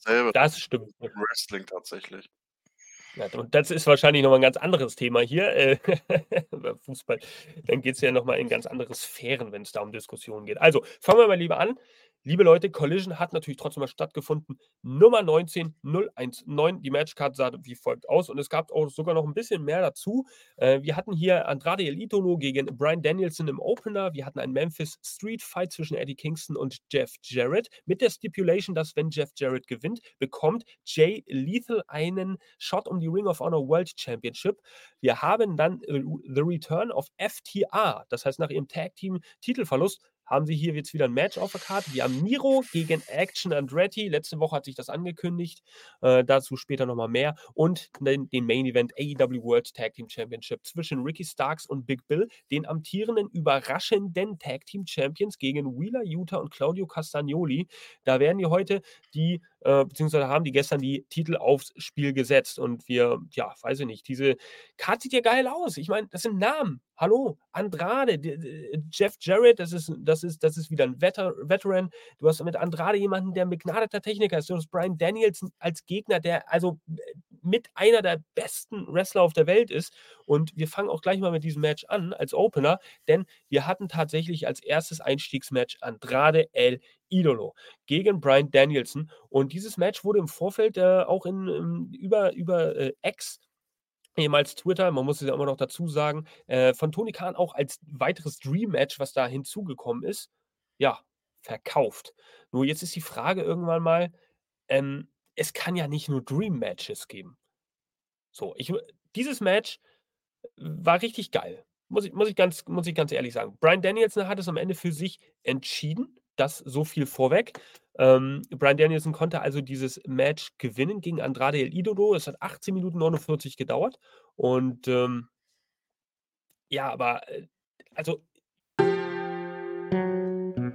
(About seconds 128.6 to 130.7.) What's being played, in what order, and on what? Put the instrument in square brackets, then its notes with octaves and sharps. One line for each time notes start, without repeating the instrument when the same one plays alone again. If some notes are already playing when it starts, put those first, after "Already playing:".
[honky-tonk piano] F3 G4
[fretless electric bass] F#3
B2